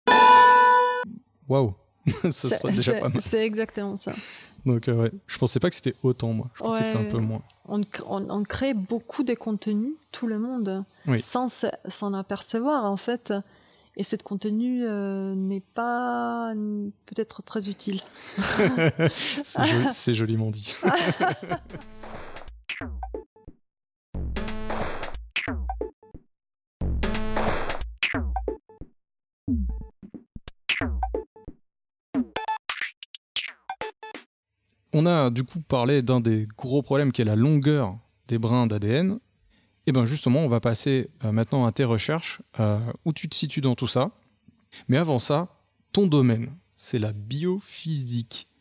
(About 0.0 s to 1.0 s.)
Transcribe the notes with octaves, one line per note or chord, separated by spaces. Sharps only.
B4 A5